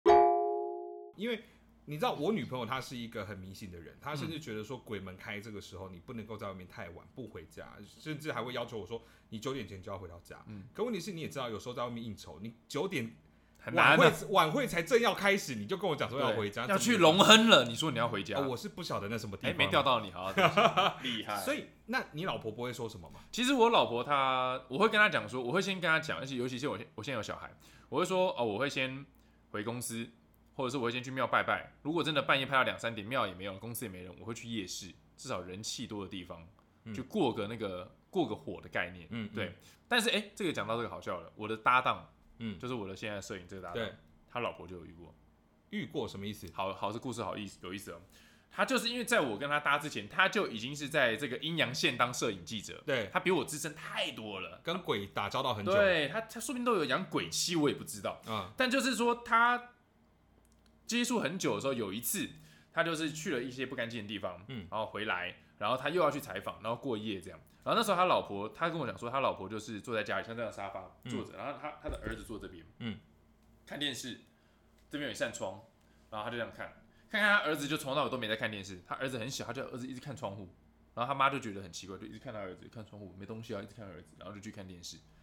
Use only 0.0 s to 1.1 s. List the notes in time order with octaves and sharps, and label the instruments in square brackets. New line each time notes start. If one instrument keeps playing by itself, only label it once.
[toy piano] F4 G#4 D5 F5 G#5